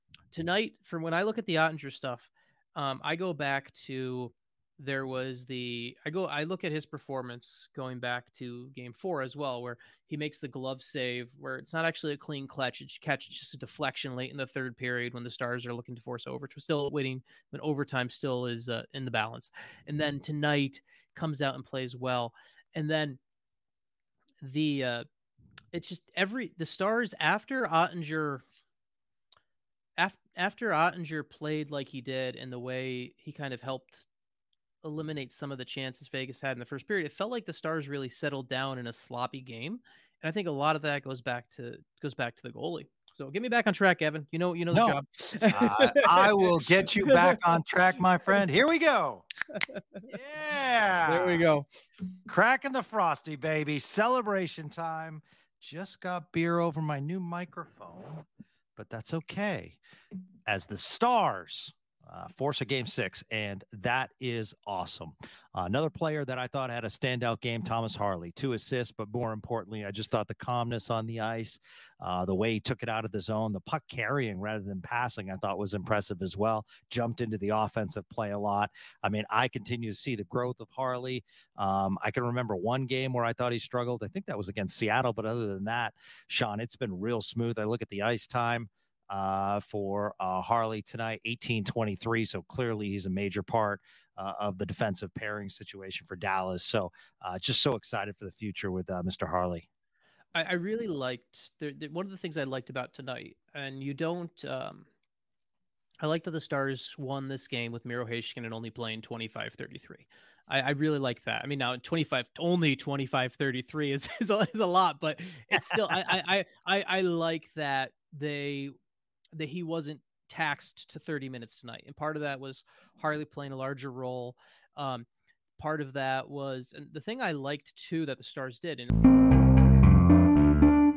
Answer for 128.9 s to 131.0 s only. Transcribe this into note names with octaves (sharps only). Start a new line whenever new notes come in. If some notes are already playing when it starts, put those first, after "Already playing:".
Already playing: A1
C4
C2
C2
F2
D4
D2
D4